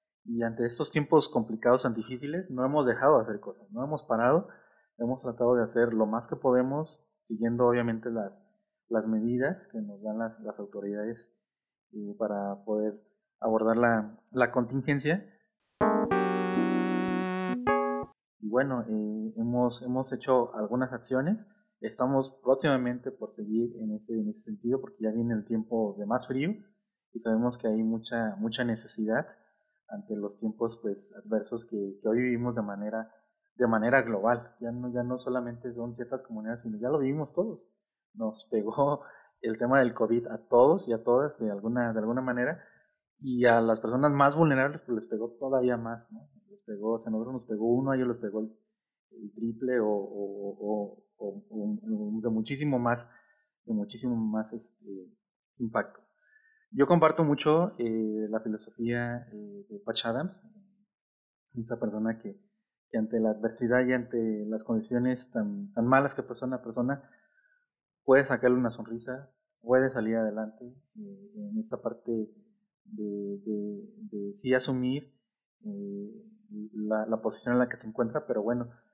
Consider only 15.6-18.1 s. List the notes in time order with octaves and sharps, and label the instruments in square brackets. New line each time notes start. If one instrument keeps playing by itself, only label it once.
[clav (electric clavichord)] G#3 A3 [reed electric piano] B3 D4 A#4
[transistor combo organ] F#3 [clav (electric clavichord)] G4
[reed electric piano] B3 D4 E4
B3
[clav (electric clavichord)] G#4 C#5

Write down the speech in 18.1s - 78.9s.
Y bueno, eh, hemos, hemos hecho algunas acciones Estamos próximamente por seguir en ese, en ese sentido porque ya viene el tiempo de más frío y sabemos que hay mucha, mucha necesidad ante los tiempos pues, adversos que, que hoy vivimos de manera, de manera global. Ya no, ya no solamente son ciertas comunidades, sino ya lo vivimos todos. Nos pegó el tema del COVID a todos y a todas de alguna, de alguna manera y a las personas más vulnerables pues les pegó todavía más, ¿no? Les pegó, o sea, a nosotros nos pegó uno, a ellos les pegó el, triple o, o, de muchísimo más, de muchísimo más este, impacto. Yo comparto mucho eh, la filosofía eh, de Patch Adams, esa persona que, que, ante la adversidad y ante las condiciones tan, tan malas que pasa una persona, puede sacarle una sonrisa, puede salir adelante eh, en esta parte de, de, de sí asumir la, la, posición en la que se encuentra, pero bueno,